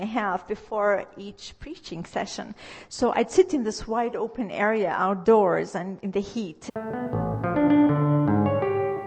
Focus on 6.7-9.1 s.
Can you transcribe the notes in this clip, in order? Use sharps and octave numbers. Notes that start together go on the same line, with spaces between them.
A3
B3
A1
F3
D4
D4
D3
G#2
C#5
G4